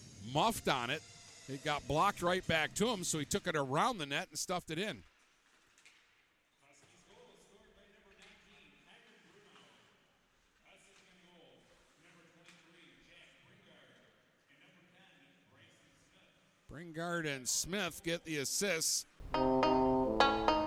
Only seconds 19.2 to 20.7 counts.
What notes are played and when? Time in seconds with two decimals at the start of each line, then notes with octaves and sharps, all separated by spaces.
19.34 C3 D#4
19.63 C3 D#4
20.06 A2
20.20 C#4
20.48 D#4